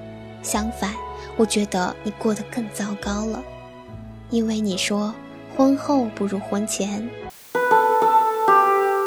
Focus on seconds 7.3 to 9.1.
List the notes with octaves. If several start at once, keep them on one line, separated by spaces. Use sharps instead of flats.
B4
A4
A4
G4